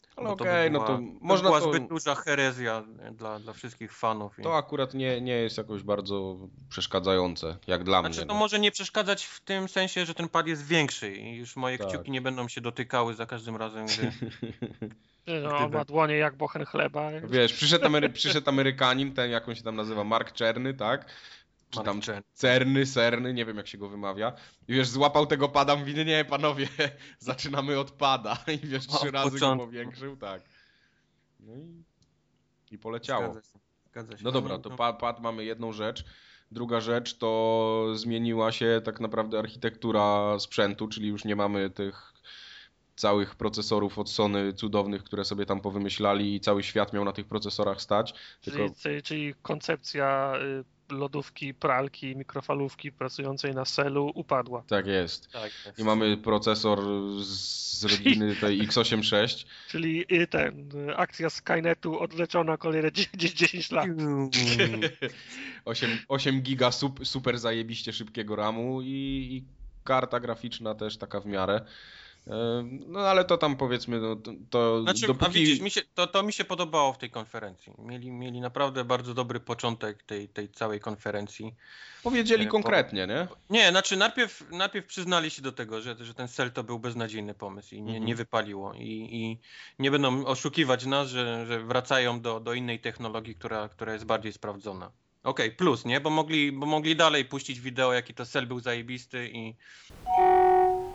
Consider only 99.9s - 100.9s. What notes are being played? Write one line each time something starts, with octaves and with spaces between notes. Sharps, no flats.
F#4 F#5 G5 A#5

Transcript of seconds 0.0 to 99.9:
Ale okej, okay, no to można była to... zbyt duża herezja dla, dla wszystkich fanów. I... To akurat nie, nie jest jakoś bardzo przeszkadzające, jak dla znaczy, mnie. to no. może nie przeszkadzać w tym sensie, że ten pad jest większy i już moje tak. kciuki nie będą się dotykały za każdym razem, gdy... No, ma dłonie jak bochen chleba. Wiesz, przyszedł, Amery przyszedł Amerykanin, ten jak on się tam nazywa, Mark Czerny, tak? Czy tam Cerny, Serny, nie wiem jak się go wymawia. I wiesz, złapał tego pada, mówi, nie panowie, zaczynamy od pada. I wiesz, trzy razy go powiększył, tak. No i, i poleciało. Zgadza się. Zgadza się. No dobra, to pad, pad mamy jedną rzecz. Druga rzecz to zmieniła się tak naprawdę architektura sprzętu, czyli już nie mamy tych całych procesorów od Sony cudownych, które sobie tam powymyślali i cały świat miał na tych procesorach stać. Czyli, tylko... czyli koncepcja y, lodówki, pralki, mikrofalówki pracującej na selu upadła. Tak jest. Tak jest. I mamy procesor z rodziny tej x86. Czyli y, ten, akcja Skynetu odleczona kolejne 10 lat. 8, 8 giga super zajebiście szybkiego RAMu i, i karta graficzna też taka w miarę. No ale to tam powiedzmy, no, to, to znaczy, dopóki... a widzisz, mi się, to, to mi się podobało w tej konferencji. Mieli, mieli naprawdę bardzo dobry początek tej, tej całej konferencji. Powiedzieli e, konkretnie, nie? Nie, znaczy najpierw, najpierw przyznali się do tego, że, że ten cel to był beznadziejny pomysł i nie, mhm. nie wypaliło. I, I nie będą oszukiwać nas, że, że wracają do, do innej technologii, która, która jest bardziej sprawdzona. Okej, okay, plus, nie? Bo mogli, bo mogli dalej puścić wideo, jaki to cel był zajebisty i